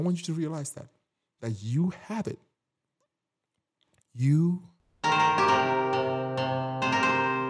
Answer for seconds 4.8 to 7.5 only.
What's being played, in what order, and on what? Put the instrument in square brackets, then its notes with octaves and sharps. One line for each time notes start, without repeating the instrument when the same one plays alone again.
[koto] D#3 A#4
C5
A#4
G4
C3 A#4
C3
C3
C3 C5
A#4
C5